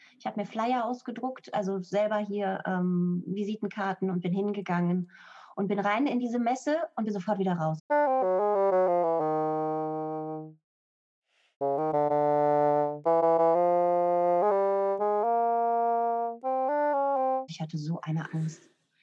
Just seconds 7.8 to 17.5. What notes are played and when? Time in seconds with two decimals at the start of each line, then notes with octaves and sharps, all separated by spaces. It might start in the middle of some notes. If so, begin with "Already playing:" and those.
7.90 D4
8.07 C4
8.23 F#3
8.40 G#3
8.55 G3
8.71 F#3
8.87 F3
9.03 E3
9.20 D#3
11.61 C#3
11.78 D#3
11.93 D3
12.10 D3
13.06 E3
13.22 E3
13.38 E3
13.55 F3
14.43 G#3
14.51 G3
15.00 G#3
15.24 A#3
16.44 C4
16.69 D4
16.93 C#4
17.16 C4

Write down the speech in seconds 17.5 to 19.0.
Ich hatte so eine Angst.